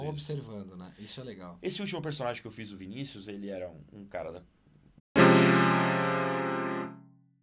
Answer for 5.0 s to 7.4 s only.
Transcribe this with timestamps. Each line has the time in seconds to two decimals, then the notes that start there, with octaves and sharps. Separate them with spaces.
5.16 C3 F3 G#3 C#4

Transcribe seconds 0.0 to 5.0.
isso. observando, né? Isso é legal. Esse último personagem que eu fiz, o Vinícius, ele era um, um cara da...